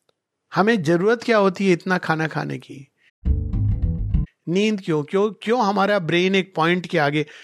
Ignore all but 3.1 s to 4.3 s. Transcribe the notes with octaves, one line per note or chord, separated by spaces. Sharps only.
G1 D2
G#1
A1 A2
E2
G#1
F#2 D3